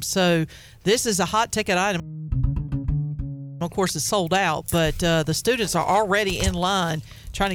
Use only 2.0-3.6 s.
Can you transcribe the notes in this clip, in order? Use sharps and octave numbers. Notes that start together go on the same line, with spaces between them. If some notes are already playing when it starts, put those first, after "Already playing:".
Already playing: D#3
C3
C#3
D3
C#3
D3
C#3